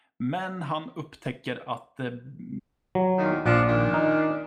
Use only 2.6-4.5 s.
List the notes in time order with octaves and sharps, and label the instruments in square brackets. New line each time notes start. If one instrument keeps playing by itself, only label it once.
[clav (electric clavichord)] F#3
[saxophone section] E2 A#2 D#3
[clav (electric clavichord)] A#1 [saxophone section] F3 D4
[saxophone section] A#2 D#3 D4
[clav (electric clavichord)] D#4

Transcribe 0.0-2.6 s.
Men han upptäcker att eh,